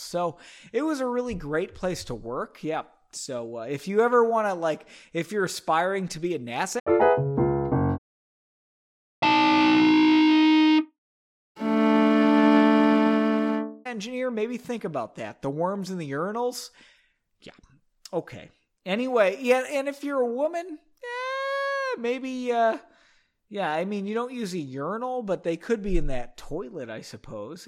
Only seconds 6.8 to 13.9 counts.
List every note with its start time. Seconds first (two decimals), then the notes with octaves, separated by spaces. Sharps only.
6.86 F4 A4 D5
6.99 G#4 B4 E5 F#5 G#5 A#5
7.17 C#3
7.37 C#2 F4
7.72 F#1
9.23 D#4 A5
11.61 A3 D4